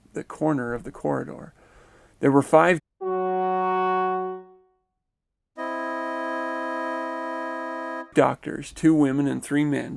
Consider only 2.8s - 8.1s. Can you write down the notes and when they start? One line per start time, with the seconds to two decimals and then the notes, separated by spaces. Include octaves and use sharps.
3.03 F#3 F#4
5.58 C4 E4 D#5